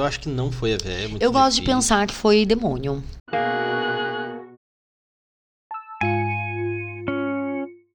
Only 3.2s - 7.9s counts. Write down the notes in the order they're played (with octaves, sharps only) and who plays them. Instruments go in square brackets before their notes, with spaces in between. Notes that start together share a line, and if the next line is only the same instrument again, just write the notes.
[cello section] B2 F#4 [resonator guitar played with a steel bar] A#3 [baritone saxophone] G#4 [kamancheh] F#6
[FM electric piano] A5 E6
[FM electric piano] G#2 F4 C#7 [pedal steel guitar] G#5
[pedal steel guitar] C#4